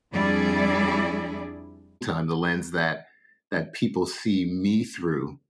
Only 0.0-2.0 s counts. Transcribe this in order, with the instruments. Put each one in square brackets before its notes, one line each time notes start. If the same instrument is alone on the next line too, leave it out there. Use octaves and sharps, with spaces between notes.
[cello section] F2 G3 D4 E4 G#4 D5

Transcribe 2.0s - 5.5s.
time, the lens that that people see me through.